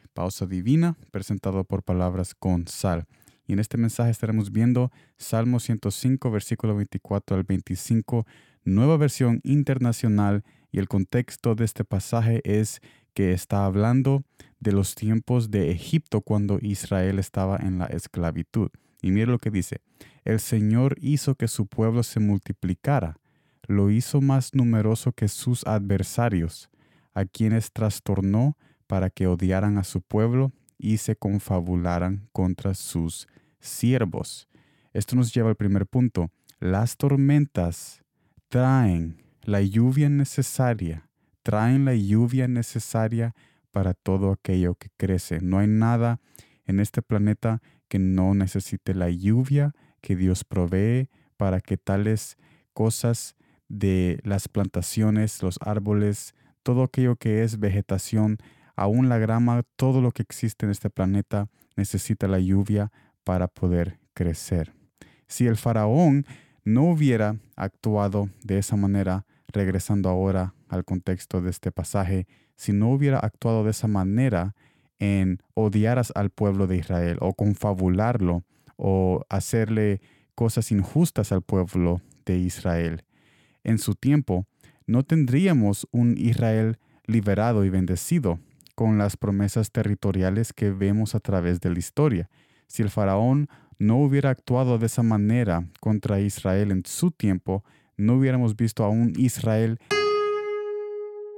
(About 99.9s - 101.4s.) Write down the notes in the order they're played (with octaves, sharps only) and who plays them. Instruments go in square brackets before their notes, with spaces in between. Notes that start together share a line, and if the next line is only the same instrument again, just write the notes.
[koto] G#4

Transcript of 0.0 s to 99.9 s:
Pausa Divina, presentado por Palabras con Sal. Y en este mensaje estaremos viendo Salmo 105, versículo 24 al 25, nueva versión internacional. Y el contexto de este pasaje es que está hablando de los tiempos de Egipto cuando Israel estaba en la esclavitud. Y mire lo que dice, el Señor hizo que su pueblo se multiplicara, lo hizo más numeroso que sus adversarios, a quienes trastornó para que odiaran a su pueblo y se confabularan contra sus siervos. Esto nos lleva al primer punto. Las tormentas traen la lluvia necesaria traen la lluvia necesaria para todo aquello que crece. No hay nada en este planeta que no necesite la lluvia que Dios provee para que tales cosas de las plantaciones, los árboles, todo aquello que es vegetación, aún la grama, todo lo que existe en este planeta necesita la lluvia para poder crecer. Si el faraón no hubiera actuado de esa manera, regresando ahora al contexto de este pasaje, si no hubiera actuado de esa manera en odiar al pueblo de Israel o confabularlo o hacerle cosas injustas al pueblo de Israel. En su tiempo, no tendríamos un Israel liberado y bendecido con las promesas territoriales que vemos a través de la historia. Si el faraón no hubiera actuado de esa manera contra Israel en su tiempo, no hubiéramos visto a un Israel